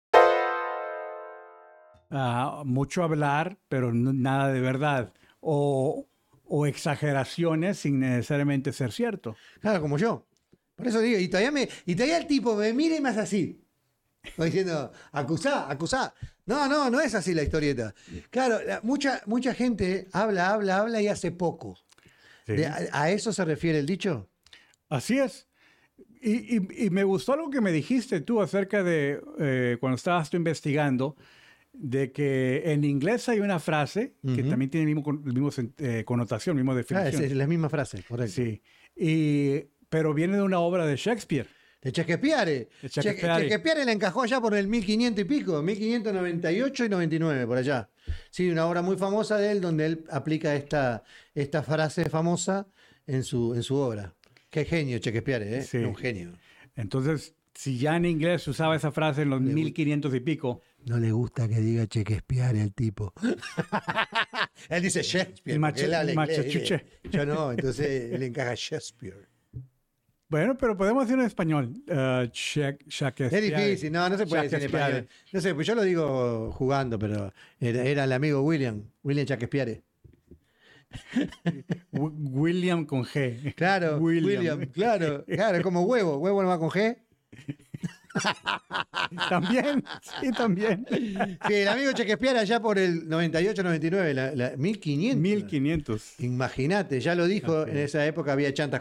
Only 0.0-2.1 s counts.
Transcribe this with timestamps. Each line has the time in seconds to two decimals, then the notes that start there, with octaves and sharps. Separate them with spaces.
0.13 F4 A4 B4 C5 D#5 F#5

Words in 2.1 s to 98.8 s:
Ah, mucho hablar, pero no- nada de verdad. O, o exageraciones sin necesariamente ser cierto. Claro, como yo. Por eso digo, y todavía, me, y todavía el tipo me mira y hace así. Diciendo, acusá, acusá. No, no, no es así la historieta. Claro, la- mucha, mucha gente habla, habla, habla y hace poco. Sí. De- a, a eso se refiere el dicho? Así es. Y, y- y me gustó algo que me dijiste tú acerca de eh, cuando estabas tú investigando, de que en inglés hay una frase que Ujú. también tiene el mismo, el mismo eh, connotación, misma Ah, definición. es, es la misma frase, correcto. Sí. Y, pero viene de una obra de Shakespeare. De Shakespeare. De Shakespeare. Shakespeare la encajó allá por el 1500 y pico, 1598 y 99, por allá. Sí, una obra muy famosa de él donde él aplica esta, esta frase famosa en su, en su obra. Qué genio Shakespeare, ¿eh? Sí. Un genio. Entonces, si ya en inglés se usaba esa frase en los 1500 y pico, No le gusta que diga Shakespeare el tipo. él dice Shakespeare. Macha- él habla inglés. Yo no, entonces le encaja Shakespeare. bueno, pero podemos decirlo en español. Uh, Shak- Shakespeare. Es difícil, no, no se puede decir en español. No sé, pues yo lo digo jugando, pero era, era el amigo William, William Shakespeare. Wi- William con G. Claro, William. claro, claro, es como huevo, huevo no va con G. También, sí, también. Sí, el amigo Shakespeare allá por el 98, 99, la, la 1500. 1500. Imagínate, ya lo dijo, en esa época había chantas